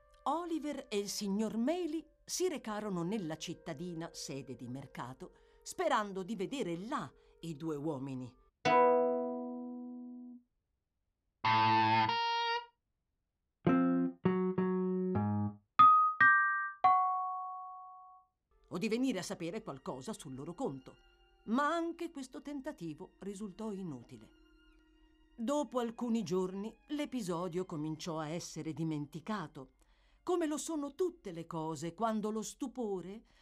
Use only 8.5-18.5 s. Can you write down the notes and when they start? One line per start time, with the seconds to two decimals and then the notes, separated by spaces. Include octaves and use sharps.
8.65 B3 E4
11.45 A2
12.09 A#4
13.67 F3 C4
14.25 F#3
14.58 F#3
15.15 G#2
15.79 D#6
16.20 D6 G6 A#6
16.84 F#5 C#6